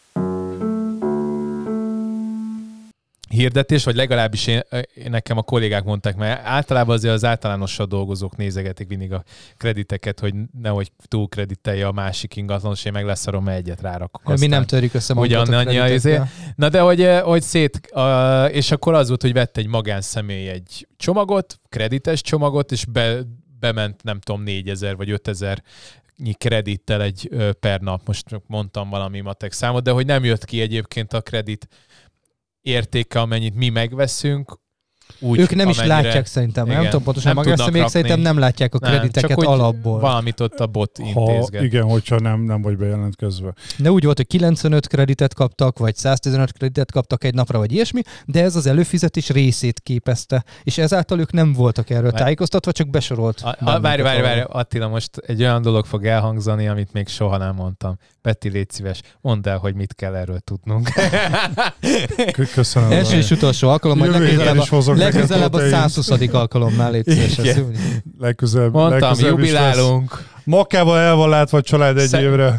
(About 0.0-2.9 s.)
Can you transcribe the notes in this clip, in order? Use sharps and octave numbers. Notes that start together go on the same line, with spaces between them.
F#2
A3
D2
A3